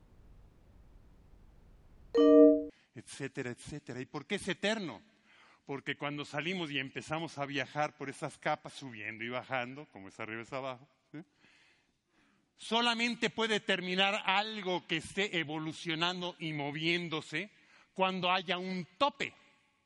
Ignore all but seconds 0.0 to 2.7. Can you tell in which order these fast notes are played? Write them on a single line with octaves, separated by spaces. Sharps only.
A#4 D4 D#5